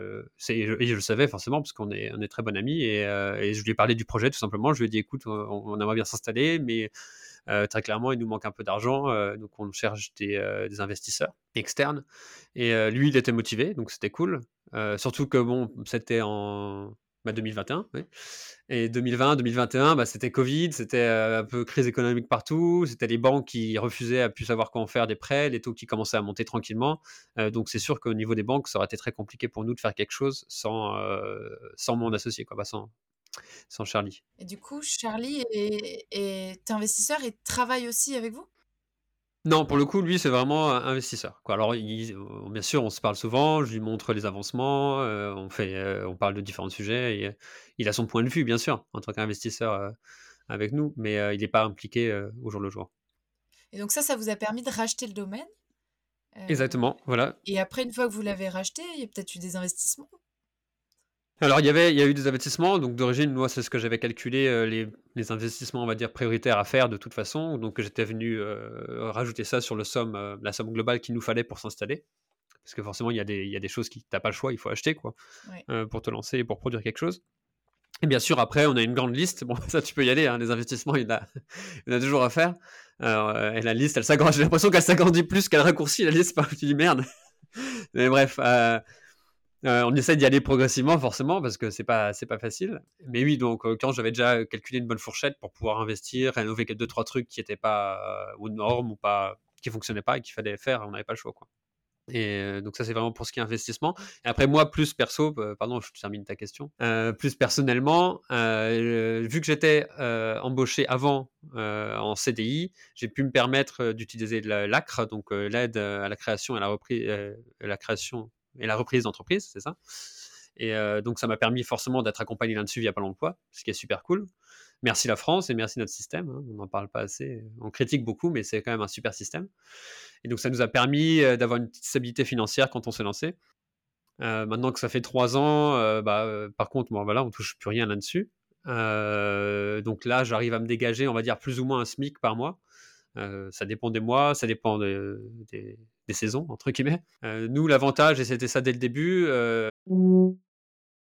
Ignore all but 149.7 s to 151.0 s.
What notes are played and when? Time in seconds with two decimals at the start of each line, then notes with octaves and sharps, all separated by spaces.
149.89 F#3